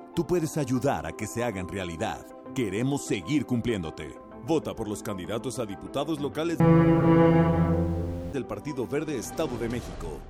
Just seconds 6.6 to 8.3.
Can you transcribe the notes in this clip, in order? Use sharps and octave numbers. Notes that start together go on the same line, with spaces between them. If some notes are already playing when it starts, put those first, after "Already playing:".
Already playing: F2 C#3 E3
E3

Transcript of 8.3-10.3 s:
del Partido Verde Estado de México.